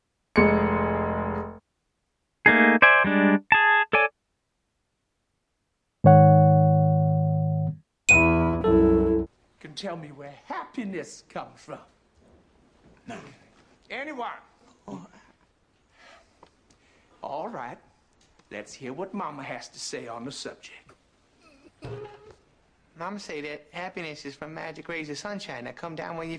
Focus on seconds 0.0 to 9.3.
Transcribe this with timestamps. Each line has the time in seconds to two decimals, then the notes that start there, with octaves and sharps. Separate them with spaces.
0.36 F1 G#3 C#7
2.46 A3 A#3 D#4 G#4
2.82 C5 D5 E5 G#5
3.04 G3 G#3 D4
3.52 G#4 A5
3.93 A4 C#5 D5 G#5
6.04 G#2 D#3 C#5 F#5
8.09 E2 E4 D#7
8.64 C2 F#2 E4 A4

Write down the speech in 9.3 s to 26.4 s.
can tell me where happiness comes from? No. Anyone? Oh. All right. Let's hear what Mama has to say on the subject. Mama say that happiness is from magic rays of sunshine that come down when you're